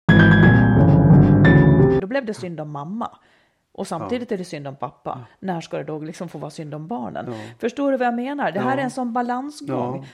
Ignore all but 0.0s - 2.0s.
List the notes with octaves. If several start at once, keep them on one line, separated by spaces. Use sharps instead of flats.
G#1 G#2 E3 G#6
G6
G#6
C2 A#2 G#6
G1 F2 C#3 E3
G#1 G2 D3
D2 C#3 E3 A6
C3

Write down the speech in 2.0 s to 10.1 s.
då blev det synd om mamma. Och samtidigt ja. är det synd om pappa. Ja. När ska det då liksom få vara synd om barnen? Ja. Förstår du vad jag menar? Det här är en sån balansgång.